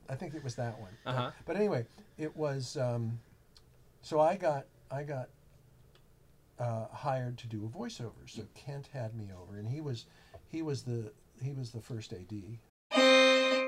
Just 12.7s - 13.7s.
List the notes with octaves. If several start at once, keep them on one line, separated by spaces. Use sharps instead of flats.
C4 D#5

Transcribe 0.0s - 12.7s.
I think it was that one. But- Uh-huh. But, anyway, it was. Um, so I got I got uh, hired to do a voiceover. So Kent had me over, and he was he was the he was the first AD there.